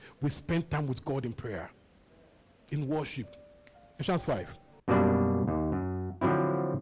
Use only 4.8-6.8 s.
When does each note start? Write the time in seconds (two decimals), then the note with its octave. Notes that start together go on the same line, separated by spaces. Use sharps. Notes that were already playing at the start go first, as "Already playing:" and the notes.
4.88 F#2 B2 G3 A#3 D4 D5
5.48 D#2
5.72 F#2
6.21 D3 F3 F#3 C4 E4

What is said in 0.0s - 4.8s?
We spend time with God in prayer, in worship. Ephesians 5.